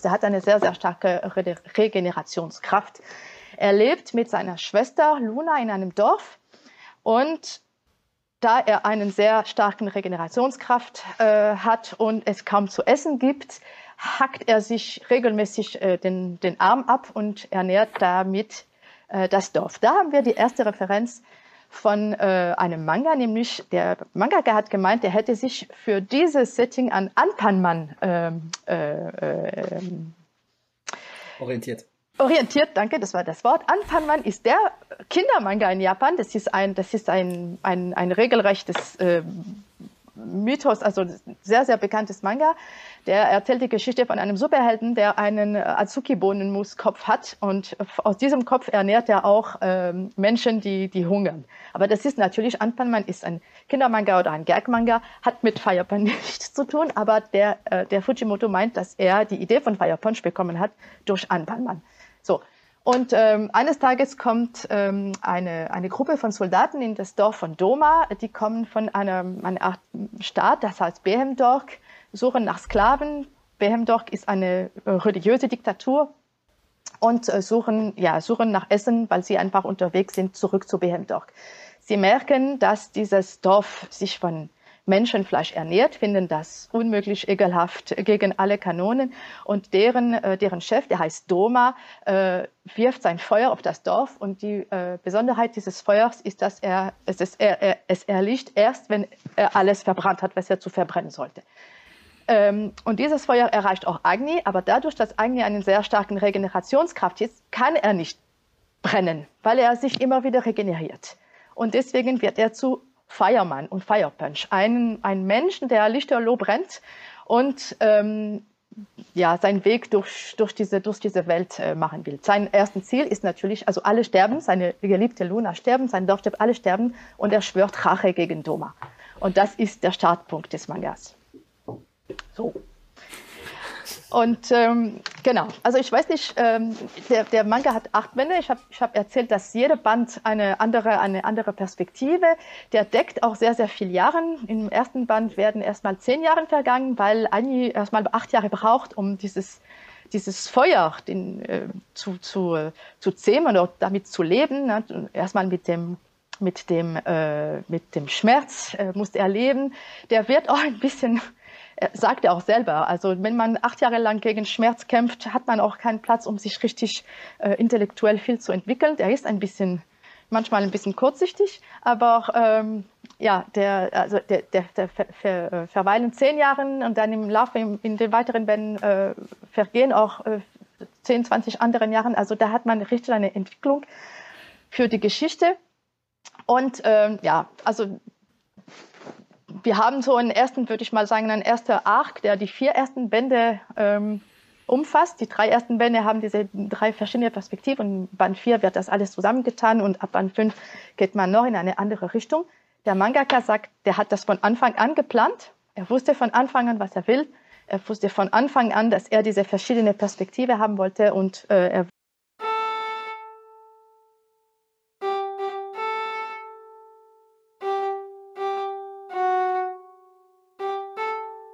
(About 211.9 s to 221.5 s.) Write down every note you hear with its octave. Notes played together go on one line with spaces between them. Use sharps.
A4
G4
G4
A4
G4
G4
F#4
G4
A4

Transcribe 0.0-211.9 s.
Der hat eine sehr, sehr starke Re Regenerationskraft. Er lebt mit seiner Schwester Luna in einem Dorf und da er einen sehr starken Regenerationskraft äh, hat und es kaum zu essen gibt, hackt er sich regelmäßig äh, den, den Arm ab und ernährt damit äh, das Dorf. Da haben wir die erste Referenz von äh, einem Manga, nämlich der Mangaka hat gemeint, er hätte sich für dieses Setting an Anpanman ähm, äh, äh, orientiert. Orientiert, danke, das war das Wort. Anpanman ist der Kindermanga in Japan. Das ist ein, das ist ein, ein, ein regelrechtes äh, Mythos, also sehr, sehr bekanntes Manga. Der erzählt die Geschichte von einem Superhelden, der einen äh, Azuki-Bohnenmus-Kopf hat und aus diesem Kopf ernährt er auch ähm, Menschen, die, die hungern. Aber das ist natürlich, Anpanman ist ein Kindermanga oder ein Gag-Manga, hat mit Fire Punch nichts zu tun, aber der, äh, der Fujimoto meint, dass er die Idee von Fire Punch bekommen hat durch Anpanman. So, und ähm, eines Tages kommt ähm, eine, eine Gruppe von Soldaten in das Dorf von Doma. Die kommen von einer, einer Art Staat, das heißt Behemdorf. suchen nach Sklaven. Behemdorf ist eine religiöse Diktatur und äh, suchen, ja, suchen nach Essen, weil sie einfach unterwegs sind, zurück zu Behemdorf. Sie merken, dass dieses Dorf sich von Menschenfleisch ernährt, finden das unmöglich ekelhaft gegen alle Kanonen und deren, äh, deren Chef, der heißt Doma, äh, wirft sein Feuer auf das Dorf und die äh, Besonderheit dieses Feuers ist, dass er es, ist, er, er, es erlicht erst, wenn er alles verbrannt hat, was er zu verbrennen sollte. Ähm, und dieses Feuer erreicht auch Agni, aber dadurch, dass Agni einen sehr starken Regenerationskraft ist, kann er nicht brennen, weil er sich immer wieder regeneriert. Und deswegen wird er zu Fireman und Firepunch. Ein, ein Menschen, der lichterloh brennt und ähm, ja, seinen Weg durch, durch, diese, durch diese Welt äh, machen will. Sein erstes Ziel ist natürlich, also alle sterben, seine geliebte Luna sterben, sein Dorf stirbt, alle sterben und er schwört Rache gegen Doma. Und das ist der Startpunkt des Mangas. So. Und ähm, genau, also ich weiß nicht, ähm, der, der Manga hat acht Bände. Ich habe ich hab erzählt, dass jeder Band eine andere, eine andere Perspektive. Der deckt auch sehr, sehr viele Jahre. Im ersten Band werden erstmal zehn Jahre vergangen, weil Annie erstmal acht Jahre braucht, um dieses dieses Feuer den, äh, zu, zu, äh, zu zähmen oder damit zu leben. Ne? Erstmal mit dem mit dem äh, mit dem Schmerz äh, muss er leben. Der wird auch ein bisschen er sagt er auch selber, also wenn man acht Jahre lang gegen Schmerz kämpft, hat man auch keinen Platz, um sich richtig äh, intellektuell viel zu entwickeln. Er ist ein bisschen, manchmal ein bisschen kurzsichtig, aber ähm, ja, der, also der, der, der ver, ver, äh, verweilen zehn Jahre und dann im Laufe in, in den weiteren Bänden äh, vergehen auch äh, 10, 20 anderen Jahren. Also da hat man richtig eine Entwicklung für die Geschichte. Und ähm, ja, also wir haben so einen ersten, würde ich mal sagen, einen erster Arc, der die vier ersten Bände ähm, umfasst. Die drei ersten Bände haben diese drei verschiedene Perspektiven. Und Band 4 wird das alles zusammengetan und ab Band 5 geht man noch in eine andere Richtung. Der Mangaka sagt, der hat das von Anfang an geplant. Er wusste von Anfang an, was er will. Er wusste von Anfang an, dass er diese verschiedene Perspektive haben wollte und äh, er